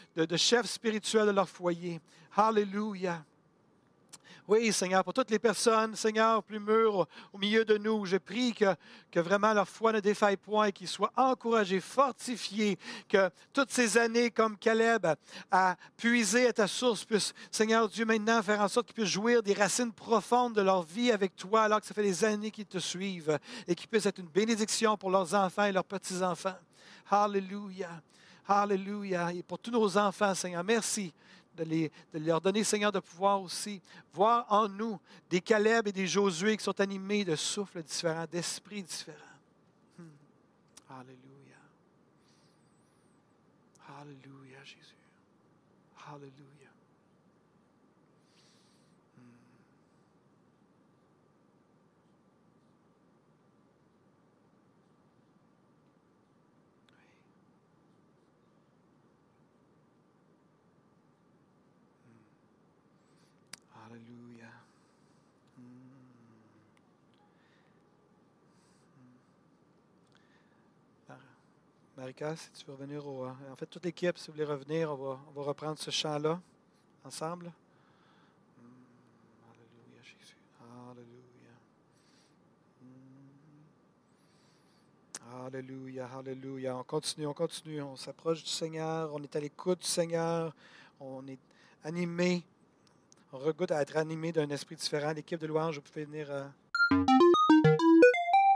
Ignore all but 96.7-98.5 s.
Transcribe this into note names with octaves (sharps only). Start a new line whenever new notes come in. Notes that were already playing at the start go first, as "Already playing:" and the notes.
F6
F#2
C4
F4
D#6
D#4
D#3
E4
B4
F5
G5